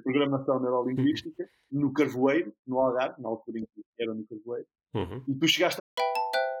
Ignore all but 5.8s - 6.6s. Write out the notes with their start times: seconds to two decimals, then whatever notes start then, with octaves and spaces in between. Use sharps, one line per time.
5.97 B4 E5 G5 B5
6.15 A5
6.33 C5 E5 G5 F#6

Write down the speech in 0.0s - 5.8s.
Programação Neurolinguística, no Carvoeiro, no Algarve, na altura em que era no Carvoeiro, uhum. e tu chegaste